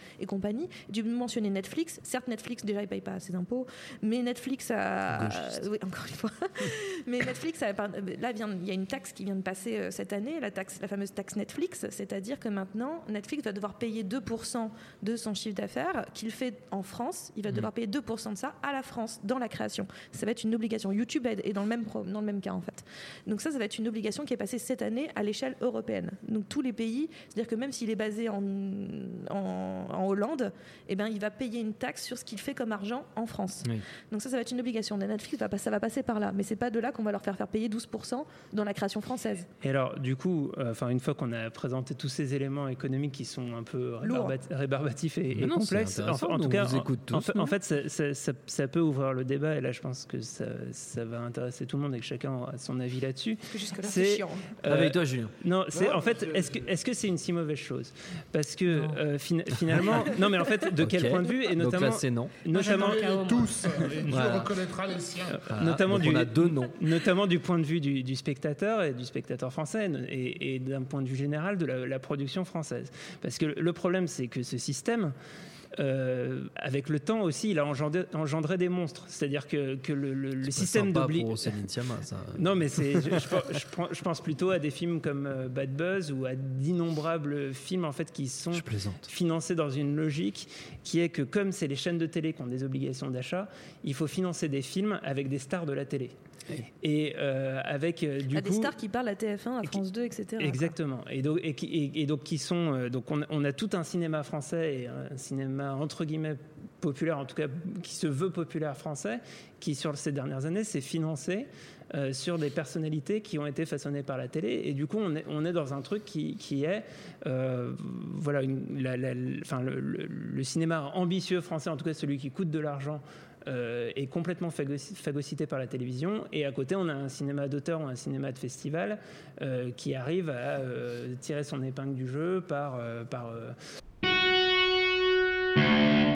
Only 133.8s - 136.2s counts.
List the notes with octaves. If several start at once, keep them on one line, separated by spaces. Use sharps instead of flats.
F#4
D2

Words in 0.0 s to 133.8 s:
et compagnie. Tu mentionnais Netflix. Certes, Netflix déjà il paye pas assez d'impôts, mais Netflix a, oui, encore une fois, mais Netflix a, là il y a une taxe qui vient de passer cette année, la taxe taxe, la fameuse taxe Netflix, c'est-à-dire que maintenant, Netflix va devoir payer 2% de son chiffre d'affaires qu'il fait en France. Il va devoir payer 2% de ça à la France dans la création. Ça va être une obligation. YouTube est dans le même, dans le même cas, en fait. Donc ça, ça va être une obligation qui est passée cette année à l'échelle européenne. Donc tous les pays, c'est-à-dire que même s'il est basé en, en, en Hollande, eh ben, il va payer une taxe sur ce qu'il fait comme argent en France. Oui. Donc ça, ça va être une obligation. Netflix, ça va passer par là. Mais c'est pas de là qu'on va leur faire faire payer 12% dans la création française. Et alors, du coup, enfin, une fois qu'on a présenté tous ces éléments économiques qui sont un peu rébarbat- rébarbatifs et, et non, complexes, en, en tout cas, tous, en, fait- non en fait, ça, ça- ça- ça peut ouvrir le débat. Et là, je pense que ça, ça va intéresser tout le monde et que chacun aura son avis là-dessus. Parce que jusque-là, C'est- chiant. Euh, Avec toi, Julien. Non, c'est Non, en fait, est-ce que est-ce que c'est une si mauvaise chose? Parce que euh, fin- finalement, non, mais en fait, de quel Ok. point de vue et notamment, là, c'est non. notamment, Et tous, et Dieu Voilà. reconnaîtra les siens. Voilà. notamment Donc du- on a deux noms. notamment du point de vue du, du spectateur et du spectateur français et, et d'un point de vue général de la production française. Parce que le problème, c'est que ce système, euh, avec le temps aussi, il a engendré, engendré des monstres. C'est-à-dire que, que le, le- le C'est système sympa d'obli... pour Céline Sciamma, ça. Non, mais c'est, je, je pense- je prends- je pense plutôt à des films comme euh, Bad Buzz ou à d'innombrables films en fait qui sont financés dans une logique qui est que comme c'est les chaînes de télé qui ont des obligations d'achat, il faut financer des films avec des stars de la télé. Et euh, avec euh, du à coup des stars qui parlent à TF1, à qui- France 2, etc. Exactement. Et donc, et, qui- et- et donc qui sont donc on a tout un cinéma français et un cinéma entre guillemets populaire, en tout cas qui se veut populaire français, qui sur ces dernières années s'est financé euh, sur des personnalités qui ont été façonnées par la télé. Et du coup, on est, on est dans un truc qui, qui est euh, voilà le cinéma ambitieux français, en tout cas celui qui coûte de l'argent. Euh, est complètement phagocy- phagocyté par la télévision et à côté on a un cinéma d'auteur ou un cinéma de festival euh, qui arrive à euh, tirer son épingle du jeu par, euh, par euh,